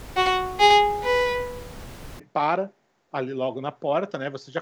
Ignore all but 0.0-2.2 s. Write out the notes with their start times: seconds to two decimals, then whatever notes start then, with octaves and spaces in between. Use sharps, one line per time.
0.16 F#4
0.60 G#4
1.03 B4